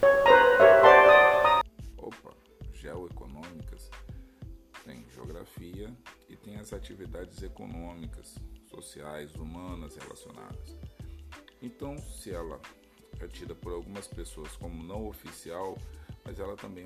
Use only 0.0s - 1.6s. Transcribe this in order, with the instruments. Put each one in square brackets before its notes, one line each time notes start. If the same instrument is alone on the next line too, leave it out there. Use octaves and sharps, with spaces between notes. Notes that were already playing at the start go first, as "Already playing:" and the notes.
[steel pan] C#5
B4 C5 A#5
G4 A#4 C#5 E5
C5 D5 F#5 A5 C6
D5 D#6
A#5 D#6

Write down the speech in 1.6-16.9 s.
Opa, geoeconômicas tem geografia e tem as atividades econômicas, sociais, humanas relacionadas. Então, se ela é tida por algumas pessoas como não oficial, mas ela também